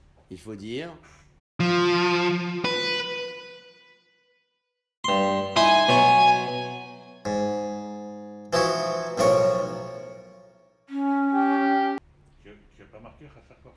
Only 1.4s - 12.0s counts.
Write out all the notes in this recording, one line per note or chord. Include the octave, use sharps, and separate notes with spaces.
F3
B4
G2 C6
D#4 E4 G#5 C6
B2 F#3 C#6
G#2
E3 F3 D#4 E4 F#4
B1 A2 F3 A#4 C#6
C#4
G4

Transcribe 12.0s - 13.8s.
Qui n'a pas marqué Chasser Kurtov.